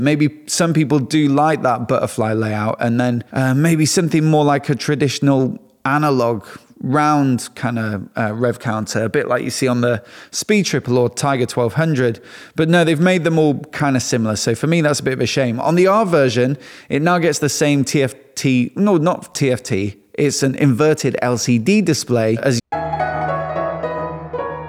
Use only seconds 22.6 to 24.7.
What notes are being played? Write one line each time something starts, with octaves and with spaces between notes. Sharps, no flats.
D#2 E5 G#5
G#5
D#5 F#5
D#2
F#5
C#5 E5
D#5
E3 C#5 E5
B4 D#5
D#2
B4
D#2 A#4 C#5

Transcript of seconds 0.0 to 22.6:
Maybe some people do like that butterfly layout and then uh, maybe something more like a traditional analog round kind of uh, rev counter, a bit like you see on the Speed Triple or Tiger 1200. But no, they've made them all kind of similar. So for me, that's a bit of a shame. On the R version, it now gets the same TFT, no, not TFT, it's an inverted LCD display, as